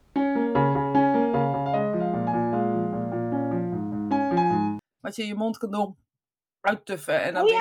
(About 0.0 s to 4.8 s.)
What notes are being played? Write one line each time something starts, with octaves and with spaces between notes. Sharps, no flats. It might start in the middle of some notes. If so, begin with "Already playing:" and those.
C#4 C#5
A#3
C#3
C#3
C#4 G#5
A#3
C#3 F5
C#3
F5
G#3 D#5
F3
F5
A#2
G#5
A#2
G#3 F5
F3
A#2
A#2
C#4
F3
G#2
G#2
C#4 G#5
F3
G#5
G#2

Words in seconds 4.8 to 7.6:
wat je in je mond kan doen, uittuffen. En dan Oh ja?